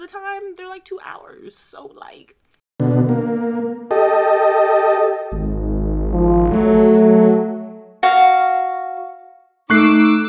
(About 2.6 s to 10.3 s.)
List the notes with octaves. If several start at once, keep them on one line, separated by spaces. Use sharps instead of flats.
B2 D3
A#3
G4 A4 D#5
G#1
F3
F#3 A3
F#4 F5
A3 D#4 C#6 D6 E6 F#6 C7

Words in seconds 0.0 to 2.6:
the time they're like two hours. So like